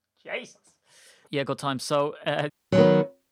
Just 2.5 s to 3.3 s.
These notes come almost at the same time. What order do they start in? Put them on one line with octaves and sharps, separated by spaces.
F#3 F3 D#3 B3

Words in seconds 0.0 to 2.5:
Jesus. Yeah, good time. So, uh,